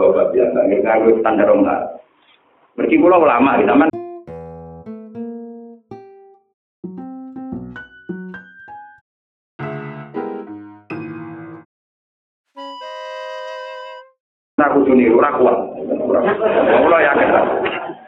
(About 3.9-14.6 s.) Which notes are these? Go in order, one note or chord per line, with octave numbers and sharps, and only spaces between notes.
F4
E2
A3
A#3
G4
F#3
C4
C4
B1
F#6
F#3
G6
G#5
C#2 D3 A3 G#4 E5
G3 G#3 B3 E4 G4 A#4
G#2
G#1 A#2 E3 D#7
C#4 B5
C5 D#5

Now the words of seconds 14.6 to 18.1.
ra kudu niru kuat. Kula yakin.